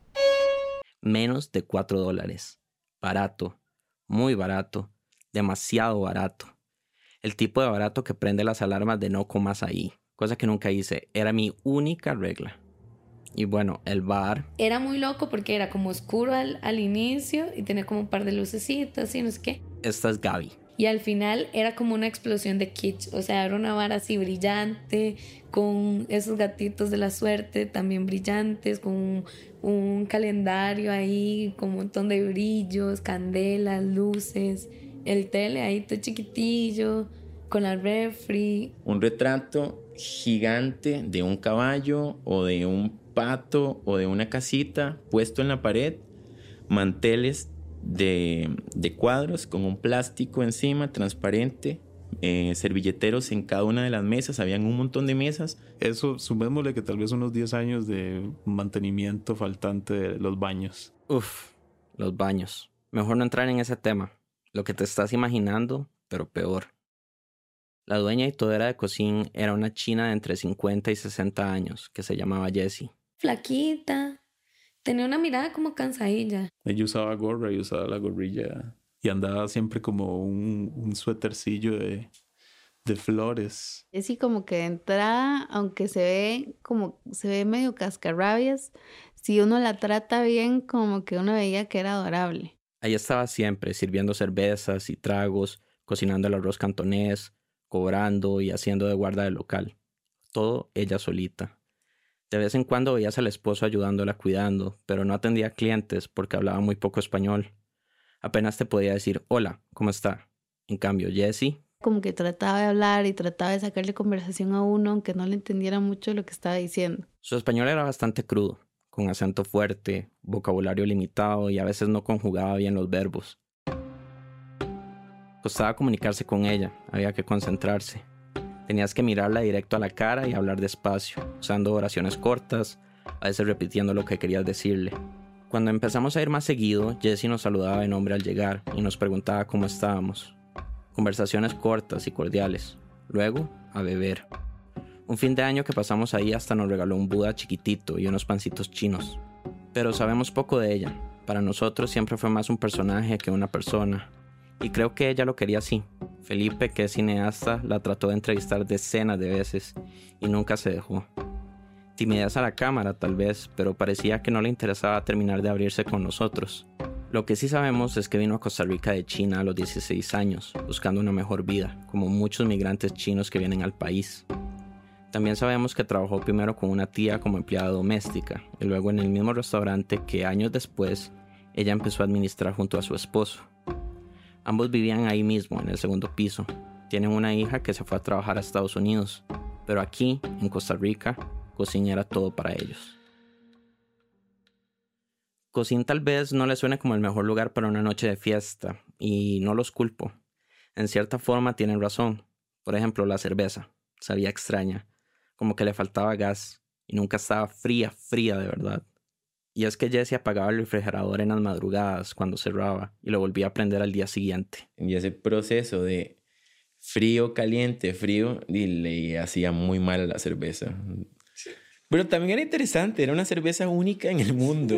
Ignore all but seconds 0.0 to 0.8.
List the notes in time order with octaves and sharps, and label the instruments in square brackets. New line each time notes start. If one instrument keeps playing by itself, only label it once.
[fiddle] C#5